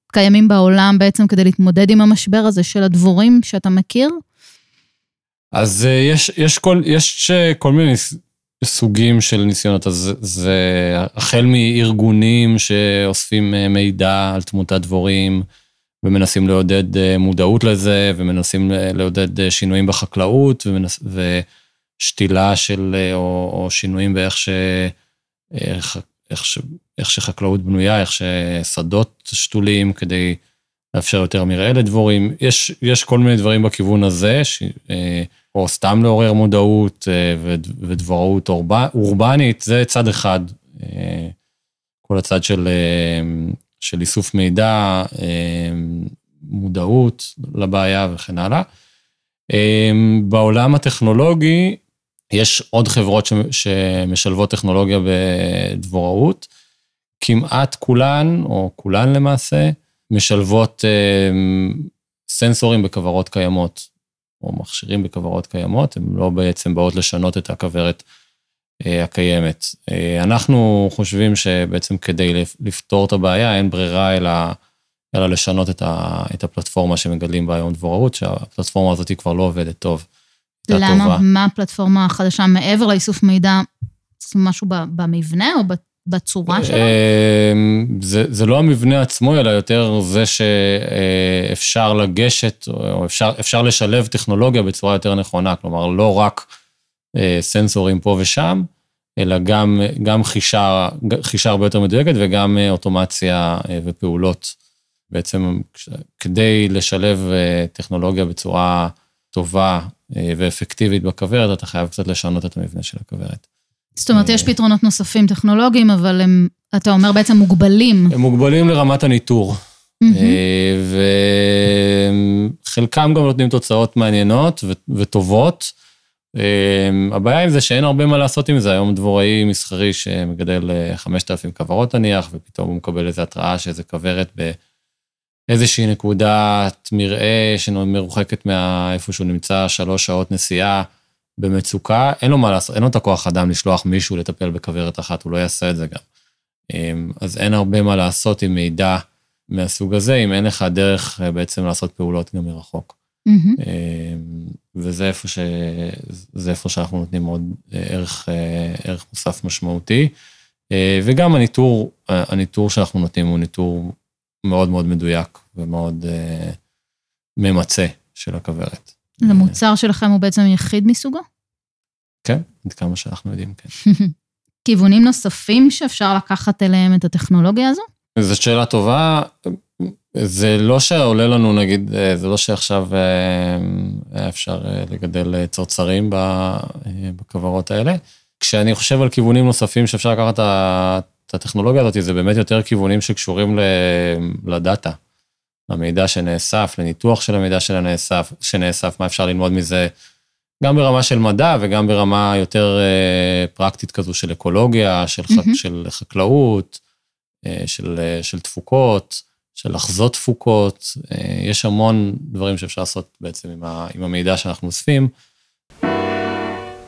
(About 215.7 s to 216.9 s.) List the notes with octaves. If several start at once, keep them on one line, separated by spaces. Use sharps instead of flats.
G2 A#3 E4 F#4 D5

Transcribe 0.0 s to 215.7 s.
קיימים בעולם בעצם כדי להתמודד עם המשבר הזה של הדבורים שאתה מכיר? אז אה, יש, יש, כל, יש אה, כל מיני סוגים של ניסיונות, אז זה החל מארגונים שאוספים אה, מידע על תמותת דבורים, ומנסים לעודד מודעות לזה, ומנסים לעודד שינויים בחקלאות, ומנס, ושתילה של, או, או שינויים באיך ש... איך, איך, ש, איך שחקלאות בנויה, איך ששדות שתולים כדי לאפשר יותר מרעה לדבורים. יש, יש כל מיני דברים בכיוון הזה, ש, אה, או סתם לעורר מודעות אה, ודבוראות אורבנית, זה צד אחד. אה, כל הצד של, של איסוף מידע, מודעות לבעיה וכן הלאה. בעולם הטכנולוגי, יש עוד חברות שמשלבות טכנולוגיה בדבוראות, כמעט כולן, או כולן למעשה, משלבות אה, סנסורים בכוורות קיימות, או מכשירים בכוורות קיימות, הן לא בעצם באות לשנות את הכוורת אה, הקיימת. אה, אנחנו חושבים שבעצם כדי לפתור את הבעיה, אין ברירה אלא, אלא לשנות את, ה, את הפלטפורמה שמגדלים בה היום דבוראות, שהפלטפורמה הזאת כבר לא עובדת טוב. למה? טובה. מה הפלטפורמה החדשה מעבר לאיסוף מידע? משהו במבנה או בצורה שלו? אמ, זה, זה לא המבנה עצמו, אלא יותר זה שאפשר לגשת, או אפשר, אפשר לשלב טכנולוגיה בצורה יותר נכונה. כלומר, לא רק אה, סנסורים פה ושם, אלא גם, גם חישה, חישה הרבה יותר מדויקת וגם אוטומציה ופעולות. בעצם כדי לשלב טכנולוגיה בצורה טובה ואפקטיבית בכוורת, אתה חייב קצת לשנות את המבנה של הכוורת. זאת אומרת, יש פתרונות נוספים טכנולוגיים, אבל הם, אתה אומר, בעצם מוגבלים. הם מוגבלים לרמת הניטור. וחלקם גם נותנים תוצאות מעניינות וטובות. הבעיה עם זה שאין הרבה מה לעשות עם זה. היום דבוראי מסחרי שמגדל 5,000 כוורות נניח, ופתאום הוא מקבל איזו התראה שאיזה כוורת באיזושהי נקודת מרעה שמרוחקת מאיפה שהוא נמצא, שלוש שעות נסיעה במצוקה, אין לו מה לעשות, אין לו את הכוח אדם לשלוח מישהו לטפל בכוורת אחת, הוא לא יעשה את זה גם. אז אין הרבה מה לעשות עם מידע. מהסוג הזה, אם אין לך דרך אה, בעצם לעשות פעולות גם מרחוק. Mm-hmm. וזה איפה, ש... איפה שאנחנו נותנים עוד אה, ערך, ערך מוסף משמעותי. וגם הניטור, הניטור שאנחנו נותנים הוא ניטור מאוד מאוד מדויק ומאוד ממצה של הכוורת. המוצר שלכם הוא בעצם יחיד מסוגו? כן, עד כמה שאנחנו יודעים, כן. כיוונים נוספים שאפשר לקחת אליהם את הטכנולוגיה הזו? זו שאלה טובה. זה לא שעולה לנו, נגיד, אה, זה לא שעכשיו אה, היה אפשר לגדל צרצרים בכוורות האלה. כשאני חושב על כיוונים נוספים שאפשר לקחת את הטכנולוגיה הזאת, זה באמת יותר כיוונים שקשורים לדאטה, למידע שנאסף, לניתוח של המידע שנאסף, שנאסף, מה אפשר ללמוד מזה, גם ברמה של מדע וגם ברמה יותר פרקטית כזו של אקולוגיה, של, mm-hmm. של חקלאות. אה, של, אה, של תפוקות, של לחזות תפוקות, אה, יש המון דברים שאפשר לעשות בעצם עם, ה, עם המידע שאנחנו אוספים,